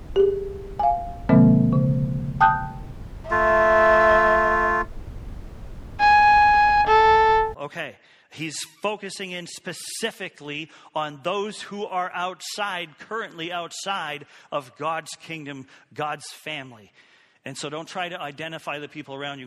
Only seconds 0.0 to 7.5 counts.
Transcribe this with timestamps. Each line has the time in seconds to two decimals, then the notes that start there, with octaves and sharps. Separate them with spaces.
0.16 G4 G#4
0.79 F5 G#5
1.29 B2 D3 F3 G#3 A#3 C4
1.73 C#3
2.41 G5 A5 D#6 F#6 G6
3.31 A3 F4 E5
6.00 G#5
6.87 A4